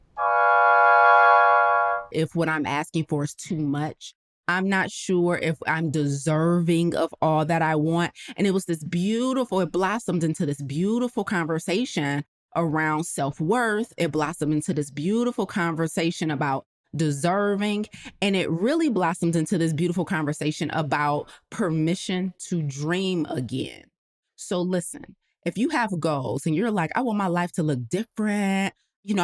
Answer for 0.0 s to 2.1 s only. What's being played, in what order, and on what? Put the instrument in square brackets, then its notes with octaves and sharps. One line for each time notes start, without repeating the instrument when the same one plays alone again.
[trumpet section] B4 D5 F5 G#5 C#6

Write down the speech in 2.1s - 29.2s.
if what I'm asking for is too much. I'm not sure if I'm deserving of all that I want. And it was this beautiful, it blossomed into this beautiful conversation around self worth. It blossomed into this beautiful conversation about deserving. And it really blossomed into this beautiful conversation about permission to dream again. So listen, if you have goals and you're like, I want my life to look different, you know,